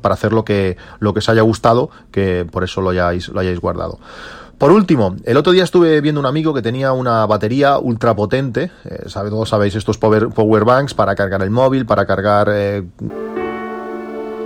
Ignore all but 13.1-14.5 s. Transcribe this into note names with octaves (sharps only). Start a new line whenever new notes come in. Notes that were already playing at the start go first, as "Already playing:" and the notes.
Already playing: A3 D4 F4 G4 A4
F#4